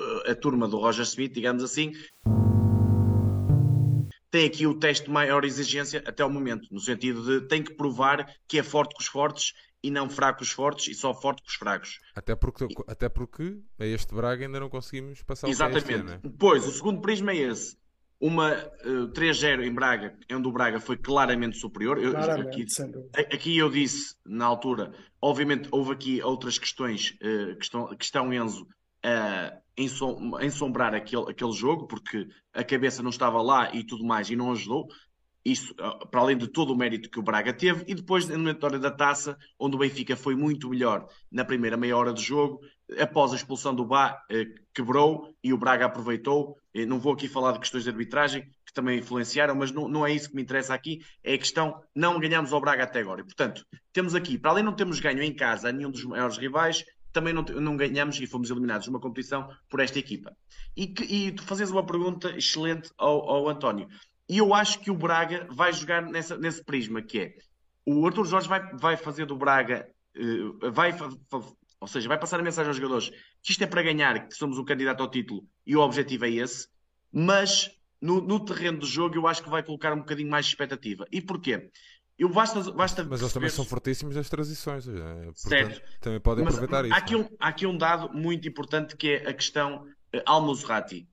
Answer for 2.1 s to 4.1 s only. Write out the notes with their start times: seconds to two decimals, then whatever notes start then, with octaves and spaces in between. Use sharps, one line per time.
2.26 G1 A2
3.49 A#2 D3